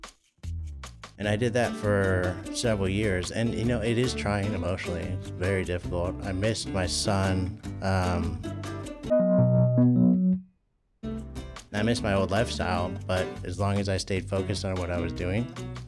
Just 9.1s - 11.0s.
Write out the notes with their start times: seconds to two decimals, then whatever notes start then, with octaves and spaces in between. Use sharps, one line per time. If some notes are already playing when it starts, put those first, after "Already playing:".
Already playing: B3 D#5
9.20 F#3
9.39 B2
9.58 B2
9.78 B3
9.96 F#3